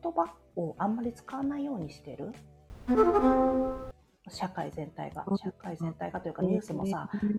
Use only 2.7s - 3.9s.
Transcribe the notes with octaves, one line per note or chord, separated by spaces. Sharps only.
B3
A4
F4
G#4
C4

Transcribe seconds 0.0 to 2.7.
葉をあんまり使わないようにしてる。